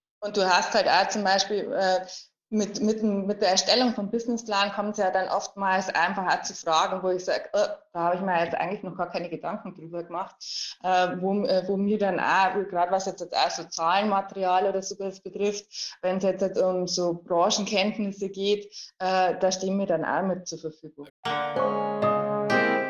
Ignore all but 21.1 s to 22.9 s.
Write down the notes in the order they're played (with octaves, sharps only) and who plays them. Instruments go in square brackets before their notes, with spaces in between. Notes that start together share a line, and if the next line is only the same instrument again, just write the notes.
[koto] D3 A#3 [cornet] F#5
[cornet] G#3 [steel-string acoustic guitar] C#4 [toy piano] C5 C#6
[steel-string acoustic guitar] C#3 [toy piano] D#5 D#6
[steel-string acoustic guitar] A#3 C4 E4 [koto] G4 [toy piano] D#5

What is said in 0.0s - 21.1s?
und, du hast halt auch zum Beispiel äh, mit, mit, mit der Erstellung vom Businessplan kommt es ja dann oftmals einfach auch zu Fragen, wo ich sage, oh, da habe ich mir jetzt eigentlich noch gar keine Gedanken drüber gemacht, äh, wo, äh, wo mir dann auch, gerade was jetzt auch so Zahlenmaterial oder sowas betrifft, wenn es jetzt um so Branchenkenntnisse geht, äh, da stehen mir dann auch mit zur Verfügung.